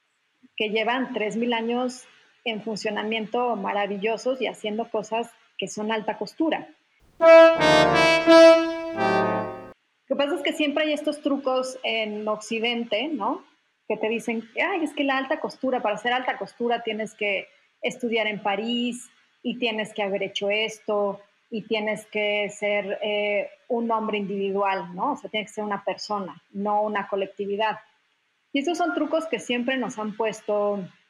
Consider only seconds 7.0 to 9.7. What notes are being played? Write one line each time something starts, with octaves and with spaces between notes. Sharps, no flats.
E4
D#2 D3 F3 A#3 D4 D#4
E4
E4
A2 F#3 A3 C4 D#4 G4